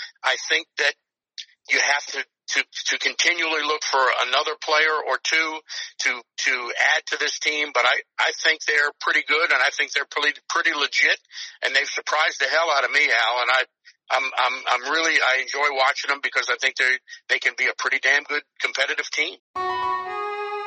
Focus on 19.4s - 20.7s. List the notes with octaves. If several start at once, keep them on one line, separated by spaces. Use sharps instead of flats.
F#4 C#6
B5
C#6
G#4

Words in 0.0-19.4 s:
I think that you have to to to continually look for another player or two to to add to this team. But I I think they're pretty good, and I think they're pretty pretty legit, and they've surprised the hell out of me, Al. And I I'm, I'm, I'm really, I enjoy watching them because I think they they can be a pretty damn good competitive team.